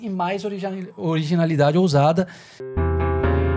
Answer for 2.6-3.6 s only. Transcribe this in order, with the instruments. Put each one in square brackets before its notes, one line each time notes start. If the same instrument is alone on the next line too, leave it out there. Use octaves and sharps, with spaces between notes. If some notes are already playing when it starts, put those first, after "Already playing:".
Already playing: [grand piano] C3
[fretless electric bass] E2 [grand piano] C3 E3
[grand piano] C3 E3
[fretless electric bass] E2 [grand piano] A#2 C#3